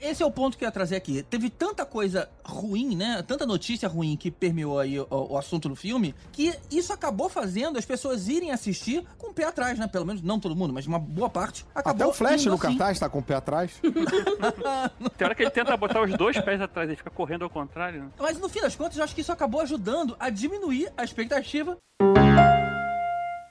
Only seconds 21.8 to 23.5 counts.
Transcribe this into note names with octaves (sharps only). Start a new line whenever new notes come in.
G3
C#2
F5